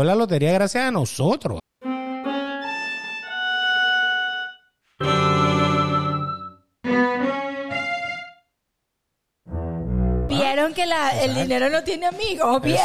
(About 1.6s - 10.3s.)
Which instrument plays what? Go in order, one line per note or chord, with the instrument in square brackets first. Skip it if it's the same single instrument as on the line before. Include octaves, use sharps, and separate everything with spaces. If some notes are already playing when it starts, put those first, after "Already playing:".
[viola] C4
C#4
A5
F#5
[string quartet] F#2 D4 [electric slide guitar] D3 G4 C5 [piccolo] E6
[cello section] B3
C#4
F5
[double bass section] E2
B1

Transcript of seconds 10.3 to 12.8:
¿ah? Vieron que la- el Exacto. dinero no tiene amigos, vieron.